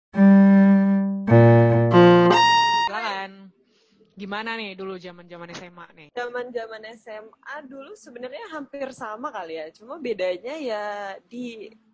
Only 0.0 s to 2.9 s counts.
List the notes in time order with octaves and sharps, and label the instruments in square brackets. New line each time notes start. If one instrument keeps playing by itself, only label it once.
[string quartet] G3
A#2
F3
A#5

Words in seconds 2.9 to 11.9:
Silakan. Gimana nih dulu zaman-zaman SMA nih? zaman zaman SMA dulu sebenarnya hampir sama kali ya cuma bedanya ya di